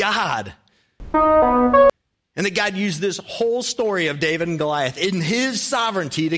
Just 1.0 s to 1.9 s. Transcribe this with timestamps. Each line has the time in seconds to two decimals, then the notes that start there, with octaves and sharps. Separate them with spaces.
1.14 D#4
1.42 B3
1.73 C#5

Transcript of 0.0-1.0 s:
God.